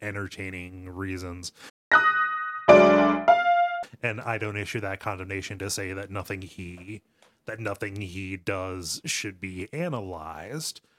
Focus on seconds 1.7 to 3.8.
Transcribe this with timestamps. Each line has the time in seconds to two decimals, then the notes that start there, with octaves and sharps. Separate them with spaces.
1.92 D#6 F#6 A#6
2.68 D2 F#3 G#3 D4 D5 D7
3.28 F5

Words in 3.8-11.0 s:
and I don't issue that condemnation to say that nothing he that nothing he does should be analyzed.